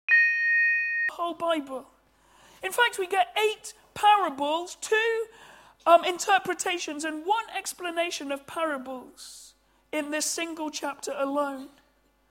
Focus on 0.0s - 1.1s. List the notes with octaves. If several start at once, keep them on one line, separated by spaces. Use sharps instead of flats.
A#6 D#7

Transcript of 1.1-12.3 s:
whole Bible. In fact, we get eight parables, two um, interpretations, and one explanation of parables in this single chapter alone.